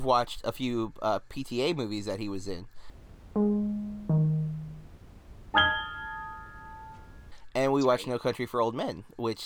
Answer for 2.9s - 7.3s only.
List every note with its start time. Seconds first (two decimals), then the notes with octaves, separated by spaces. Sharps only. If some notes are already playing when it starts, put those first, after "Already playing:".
3.36 G#3
4.09 D#3
5.54 A5 D#6 F6 G#6 G7